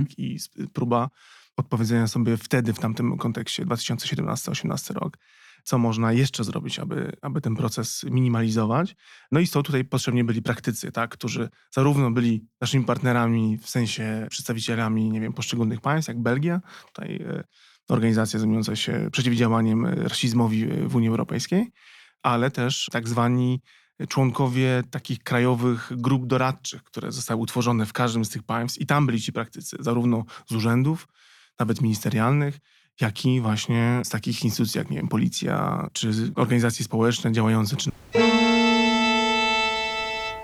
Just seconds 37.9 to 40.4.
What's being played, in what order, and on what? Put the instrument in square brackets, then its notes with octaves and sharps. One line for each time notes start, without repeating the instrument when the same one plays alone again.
[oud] A3 A#3 A#4 [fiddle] A4 E5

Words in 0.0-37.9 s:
Mhm. I próba odpowiedzenia sobie wtedy, w tamtym kontekście, 2017-2018 rok, co można jeszcze zrobić, aby, aby ten proces minimalizować. No i są tutaj potrzebni byli praktycy, tak, którzy zarówno byli naszymi partnerami w sensie przedstawicielami, nie wiem, poszczególnych państw, jak Belgia, tutaj e, organizacja zajmująca się przeciwdziałaniem rasizmowi w Unii Europejskiej, ale też tak zwani członkowie takich krajowych grup doradczych, które zostały utworzone w każdym z tych państw i tam byli ci praktycy, zarówno z urzędów, nawet ministerialnych, jak i właśnie z takich instytucji jak nie wiem, policja, czy organizacje społeczne działające czy